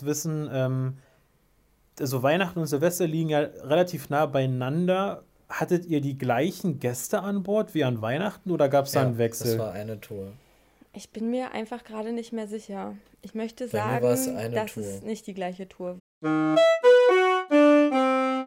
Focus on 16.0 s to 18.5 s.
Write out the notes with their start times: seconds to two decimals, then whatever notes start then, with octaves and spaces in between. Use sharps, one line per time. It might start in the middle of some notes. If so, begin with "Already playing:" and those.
16.24 D#3
16.55 E5
16.84 B4
17.09 F#4
17.51 D4
17.92 C4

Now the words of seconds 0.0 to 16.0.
wissen, ähm, also Weihnachten und Silvester liegen ja relativ nah beieinander. Hattet ihr die gleichen Gäste an Bord wie an Weihnachten oder gab es da einen Wechsel? Das war eine Tour. Ich bin mir einfach gerade nicht mehr sicher. Ich möchte sagen, dass Tour. es nicht die gleiche Tour